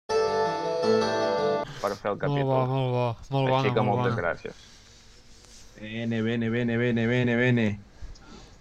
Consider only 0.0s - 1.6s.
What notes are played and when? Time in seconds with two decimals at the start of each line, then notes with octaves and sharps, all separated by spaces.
0.09 G2 A4 D5
0.27 D3
0.46 E3
0.64 E3
0.83 A2 E4 A4
1.01 E3 D4 G4
1.20 G2
1.38 D3